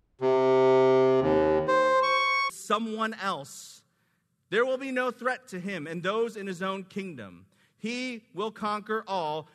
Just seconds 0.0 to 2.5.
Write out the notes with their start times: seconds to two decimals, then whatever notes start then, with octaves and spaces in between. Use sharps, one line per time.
0.21 C3
1.20 D#2
1.68 C5
2.03 C#6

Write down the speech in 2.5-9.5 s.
someone else. There will be no threat to him and those in his own kingdom. He will conquer all,